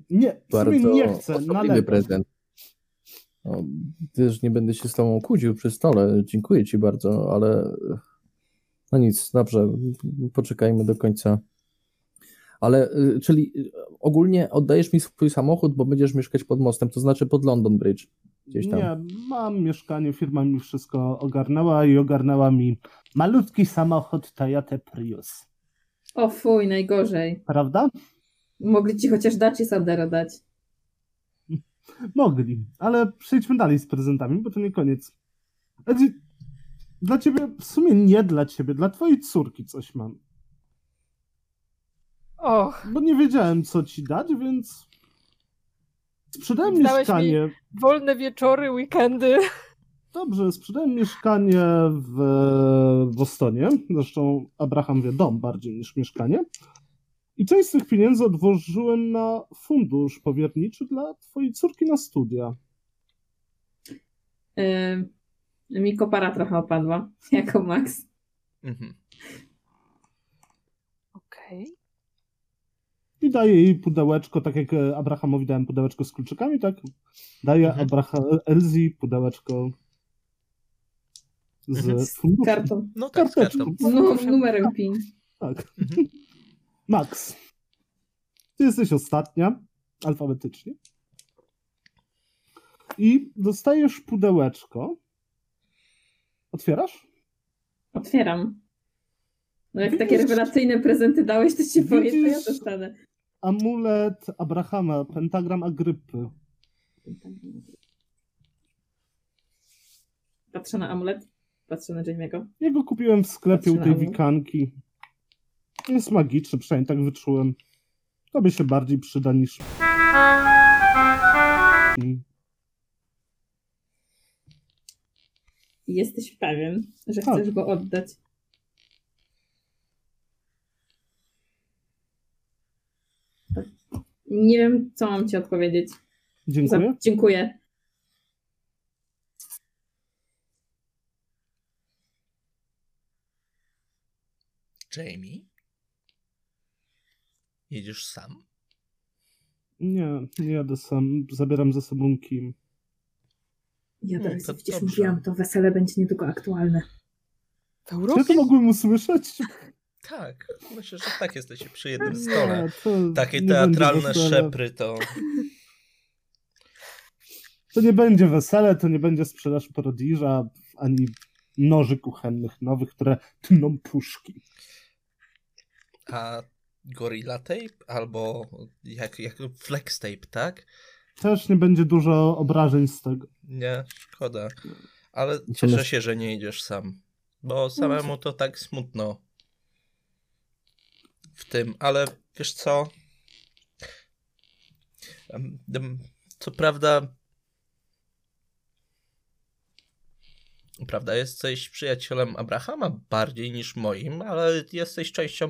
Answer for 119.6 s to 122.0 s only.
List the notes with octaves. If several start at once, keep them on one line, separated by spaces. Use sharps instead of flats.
E4
E4
C#4
G#5
G5
C4
F#5
D4
F#4
E4